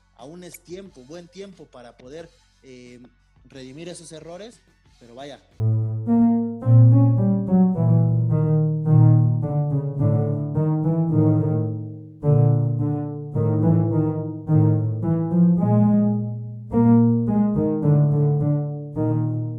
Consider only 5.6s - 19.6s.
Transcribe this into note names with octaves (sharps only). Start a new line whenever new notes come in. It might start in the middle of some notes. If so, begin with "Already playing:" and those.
Already playing: A2
A#3
A#2 C4
C#4
G3
F#3
A#2 E3
D#3
A#2 D#3
D3
C#3
A2 D3
D#3
E3
A2 D#3
A#2 D3
D3
A2 D#3
E3
D#3
A2 D#3
E3
F3
A#2 G#3
A#2 A#3
G#3
D#3
A2 D3
D3
D3
A#2 D#3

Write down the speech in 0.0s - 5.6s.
aún es tiempo, buen tiempo para poder eh, redimir esos errores, pero vaya,